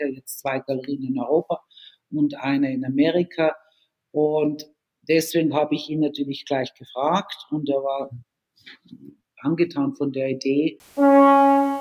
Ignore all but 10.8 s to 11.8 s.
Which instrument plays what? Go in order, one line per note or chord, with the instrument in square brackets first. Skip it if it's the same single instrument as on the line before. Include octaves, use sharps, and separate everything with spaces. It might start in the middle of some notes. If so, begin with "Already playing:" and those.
[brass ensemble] C#4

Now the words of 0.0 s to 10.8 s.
ja jetzt zwei Galerien in Europa und eine in Amerika. Und deswegen habe ich ihn natürlich gleich gefragt und er war angetan von der Idee,